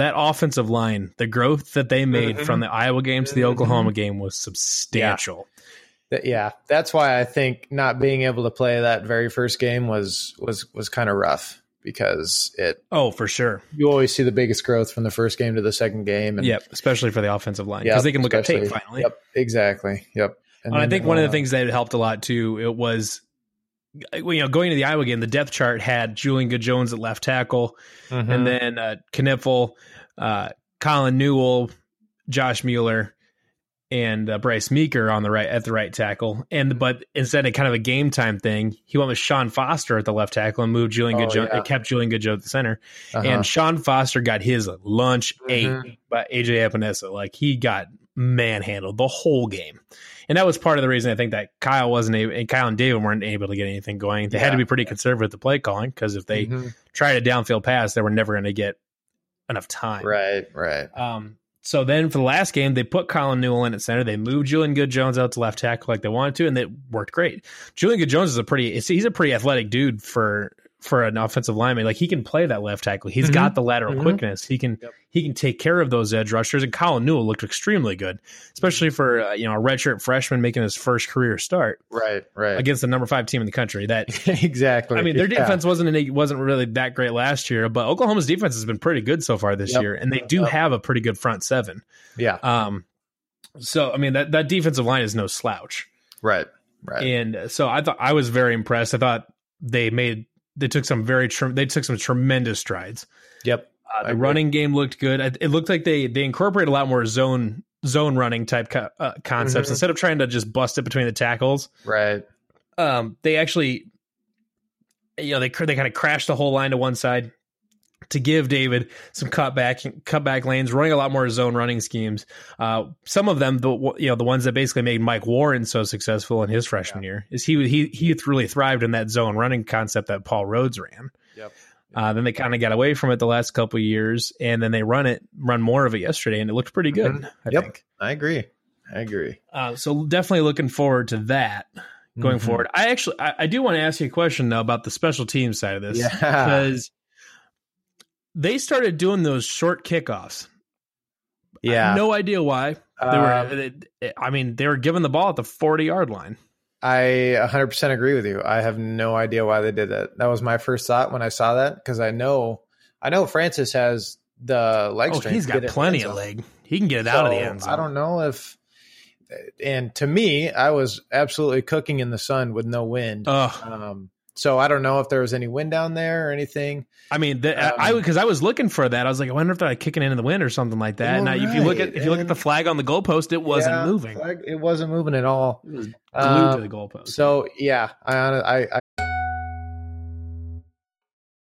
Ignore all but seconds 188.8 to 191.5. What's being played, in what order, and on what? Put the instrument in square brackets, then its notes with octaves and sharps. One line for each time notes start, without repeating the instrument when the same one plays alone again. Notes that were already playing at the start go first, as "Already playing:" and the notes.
[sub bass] E2 [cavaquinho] F#5